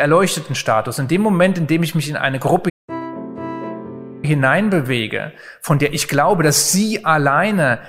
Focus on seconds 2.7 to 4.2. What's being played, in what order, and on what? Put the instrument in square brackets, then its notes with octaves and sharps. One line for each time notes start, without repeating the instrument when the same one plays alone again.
[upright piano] C3 [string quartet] E4
[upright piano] F#3 A3 C4
[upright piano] C3 [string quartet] E4
[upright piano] F#3 A3 C4
C3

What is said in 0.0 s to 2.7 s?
erleuchteten Status. In dem Moment, in dem ich mich in eine Gruppe